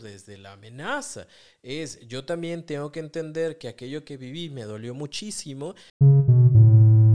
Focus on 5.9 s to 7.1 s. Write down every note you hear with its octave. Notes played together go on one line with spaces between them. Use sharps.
C#3
B2
A2